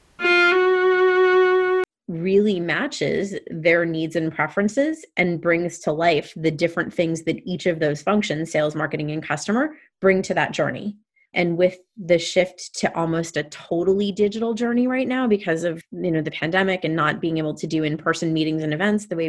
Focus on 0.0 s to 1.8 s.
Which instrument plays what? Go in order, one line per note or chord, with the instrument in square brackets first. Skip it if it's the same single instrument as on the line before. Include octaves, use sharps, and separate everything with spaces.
[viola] F4
F#4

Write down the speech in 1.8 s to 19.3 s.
really matches their needs and preferences and brings to life the different things that each of those functions sales marketing and customer bring to that journey. And with the shift to almost a totally digital journey right now because of you know the pandemic and not being able to do in-person meetings and events the way